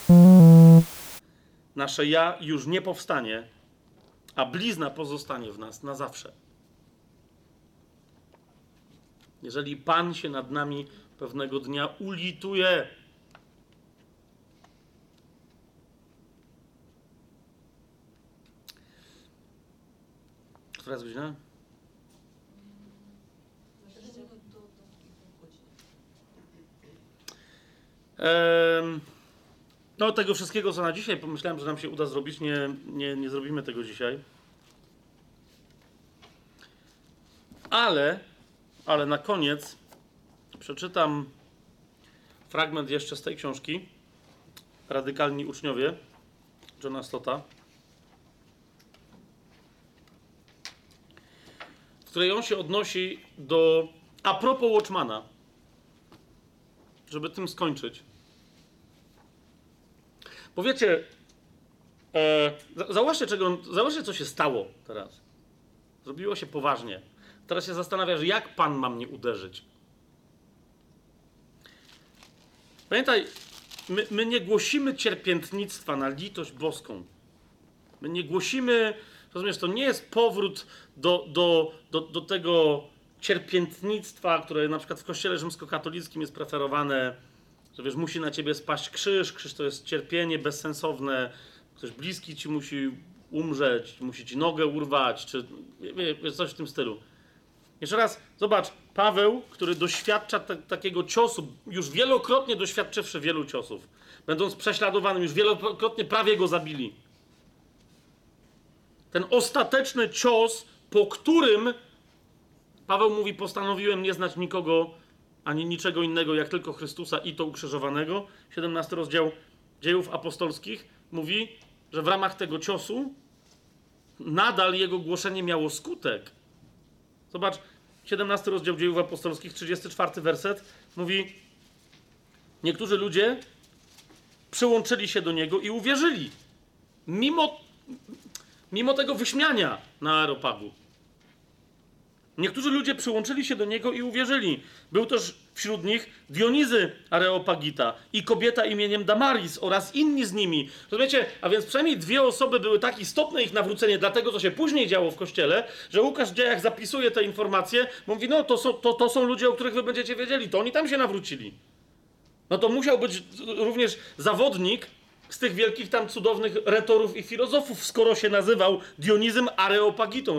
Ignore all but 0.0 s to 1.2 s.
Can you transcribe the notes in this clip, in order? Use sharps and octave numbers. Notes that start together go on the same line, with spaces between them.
F3
F#3
E3